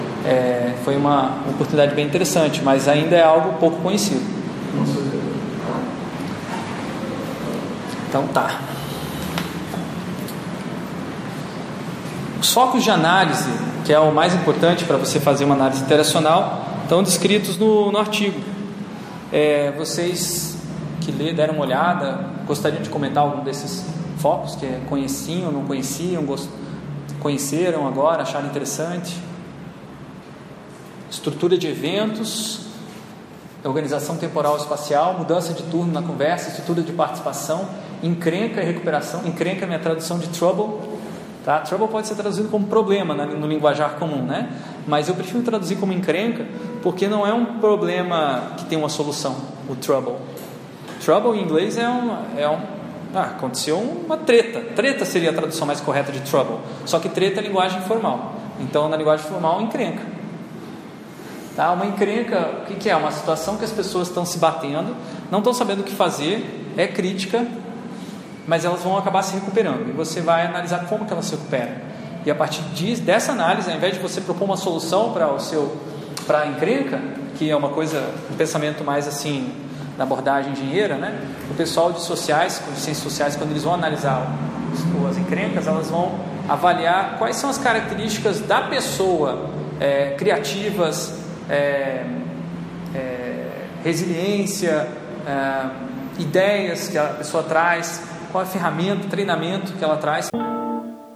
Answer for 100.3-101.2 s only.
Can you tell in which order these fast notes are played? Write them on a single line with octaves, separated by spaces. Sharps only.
A#3 D4 A4 E4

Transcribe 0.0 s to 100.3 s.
É, foi uma oportunidade bem interessante, mas ainda é algo pouco conhecido. Então tá. Os focos de análise, que é o mais importante para você fazer uma análise interacional, estão descritos no, no artigo. É, vocês que lê, deram uma olhada, gostariam de comentar algum desses focos que conheciam, não conheciam, gost conheceram agora, acharam interessante? estrutura de eventos, organização temporal espacial, mudança de turno na conversa, estrutura de participação, encrenca e recuperação. Encrenca é minha tradução de trouble. Tá? Trouble pode ser traduzido como problema né, no linguajar comum, né? mas eu prefiro traduzir como encrenca porque não é um problema que tem uma solução, o trouble. Trouble em inglês é um, é um ah, aconteceu uma treta. Treta seria a tradução mais correta de trouble. Só que treta é linguagem formal. Então, na linguagem formal, encrenca. Tá? Uma encrenca, o que, que é? Uma situação que as pessoas estão se batendo, não estão sabendo o que fazer, é crítica, mas elas vão acabar se recuperando. E você vai analisar como que elas se recuperam. E a partir de, dessa análise, ao invés de você propor uma solução para o seu para a encrenca, que é uma coisa, um pensamento mais assim na abordagem engenheira, né? O pessoal de sociais, de ciências sociais, quando eles vão analisar as encrencas, elas vão avaliar quais são as características da pessoa é, criativas, é, é, resiliência, é, ideias que a pessoa traz, qual a ferramenta, treinamento que ela traz